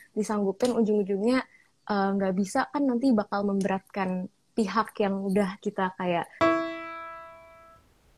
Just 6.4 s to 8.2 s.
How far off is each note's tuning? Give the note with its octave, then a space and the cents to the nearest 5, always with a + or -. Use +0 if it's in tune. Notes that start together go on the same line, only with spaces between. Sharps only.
E4 +0 C#6 +15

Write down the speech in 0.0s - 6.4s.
disanggupin ujung-ujungnya eh, nggak bisa kan nanti bakal memberatkan pihak yang udah kita kayak